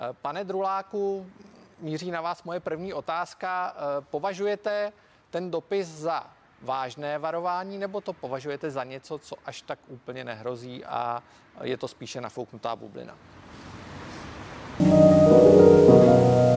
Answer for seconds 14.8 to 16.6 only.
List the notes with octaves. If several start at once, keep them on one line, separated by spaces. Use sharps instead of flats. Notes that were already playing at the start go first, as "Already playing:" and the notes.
Already playing: F#2 D#3 F#3 D4
D#5
D#5
A#4
F#2 D#3 F#3 D4 B4
G#4
A#4
B4
B2 F#3 B3 D#5
F5
D#5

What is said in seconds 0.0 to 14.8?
Pane Druláku, míří na vás moje první otázka. Eh, považujete ten dopis za vážné varování, nebo to považujete za něco, co až tak úplně nehrozí a je to spíše nafouknutá bublina?